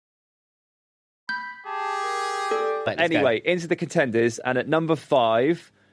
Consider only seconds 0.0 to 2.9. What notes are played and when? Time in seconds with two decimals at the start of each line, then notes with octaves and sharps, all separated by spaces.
1.29 B5 G6
1.66 G4 G#4 A5
2.04 A#4
2.51 A4 D5